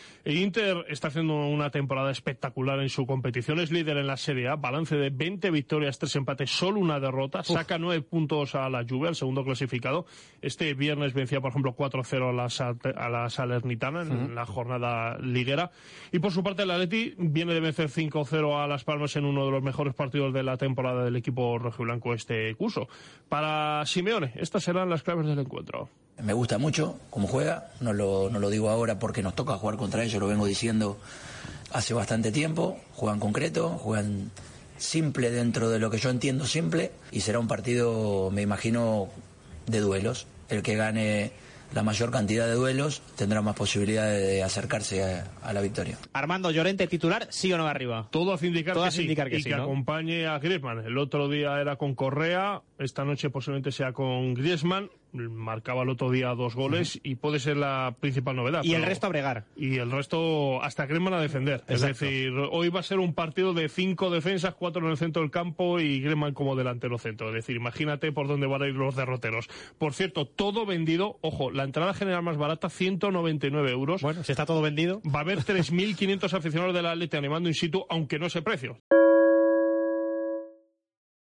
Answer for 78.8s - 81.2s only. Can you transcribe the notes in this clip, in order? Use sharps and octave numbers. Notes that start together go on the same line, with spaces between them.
E4 C#5